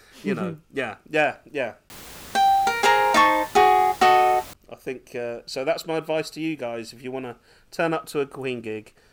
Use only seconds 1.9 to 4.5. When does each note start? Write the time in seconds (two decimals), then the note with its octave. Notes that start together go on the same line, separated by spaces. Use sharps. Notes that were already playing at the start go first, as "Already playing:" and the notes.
2.35 G5
2.67 A#4
2.83 G#4 A#4 C5 A#5
3.14 D#4 C5 A5 C#6
3.55 F#4 G#4
4.01 F#4 A4 D#5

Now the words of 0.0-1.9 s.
you know yeah yeah yeah